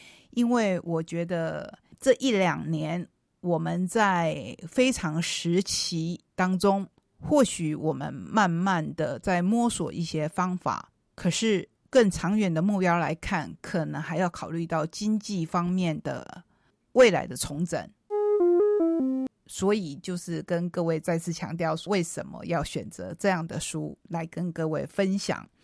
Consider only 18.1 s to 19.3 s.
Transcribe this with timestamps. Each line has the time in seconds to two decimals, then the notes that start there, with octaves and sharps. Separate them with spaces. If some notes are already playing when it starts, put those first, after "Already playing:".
Already playing: G#4
18.40 F4
18.60 G#4
18.80 E4
19.00 C4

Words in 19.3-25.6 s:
所以，就是跟各位再次强调，为什么要选择这样的书来跟各位分享。